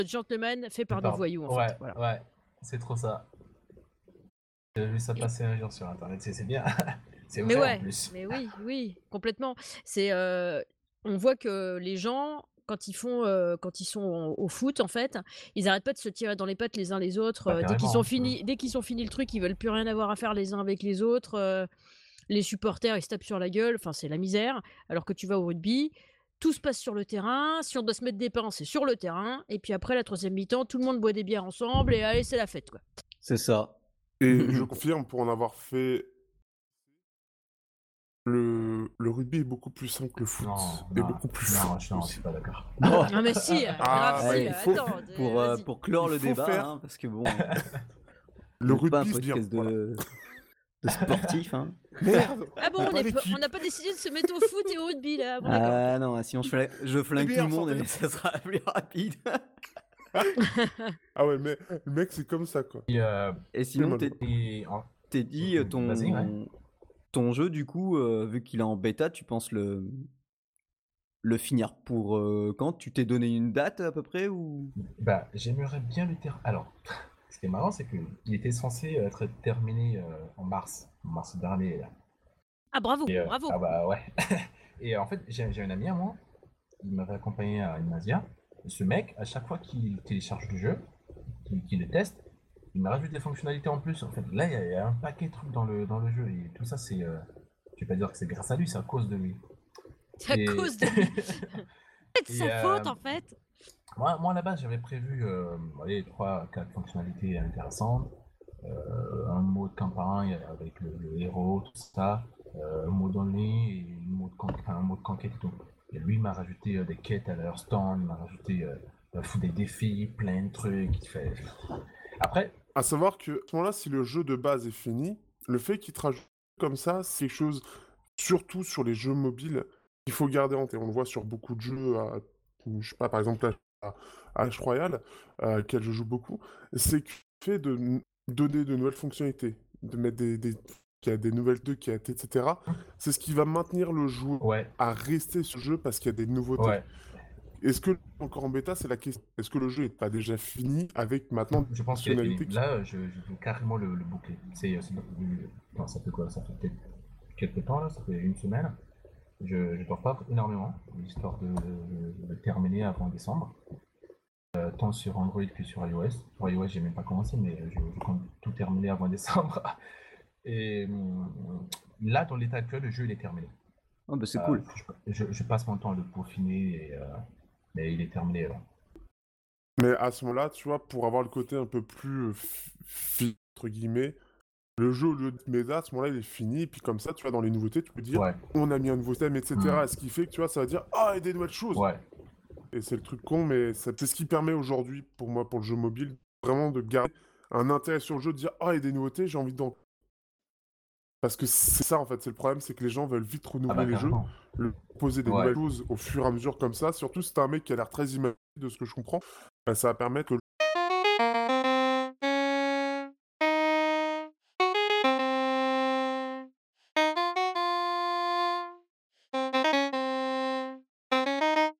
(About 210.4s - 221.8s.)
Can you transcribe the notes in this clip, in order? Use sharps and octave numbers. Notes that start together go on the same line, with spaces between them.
D#5
F4
F#4
G#4
A#3
A#3
C4
C4
C#4
D#4
F#4
G#4
G#4
C4
C4
D#4
F4
F#4
F4
C4
C4
D#4
C#4
C4
C4
C#4
D#4
D#4